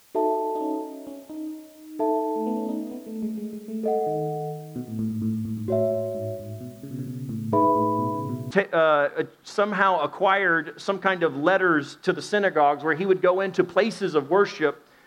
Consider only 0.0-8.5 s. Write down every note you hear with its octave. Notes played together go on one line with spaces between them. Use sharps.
D#4 F#4 A4 E5 A5
D#4
C#4
C#4
D#4
D#4 A4 E5 A5
A3
B3
C#4
D#4
B3
A3
G#3
G#3
G#3
A3
G#3 A4 D#5 F#5
D#3
B2
A2
A2
G#2
A2
A2
G#2
A2 F#4 C#5 E5
G#2
G#2
B2
C#3
B2
C#3
B2
A2
G#2 D#4 G#4 B4 E5 B5
A2
B2
C#3
B2